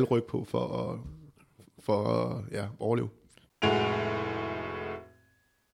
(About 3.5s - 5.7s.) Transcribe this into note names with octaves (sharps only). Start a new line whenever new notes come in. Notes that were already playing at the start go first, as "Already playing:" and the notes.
F1 A2 G#3 F#4 D7 F7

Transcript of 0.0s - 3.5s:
rykke på for at, for at ja, overleve.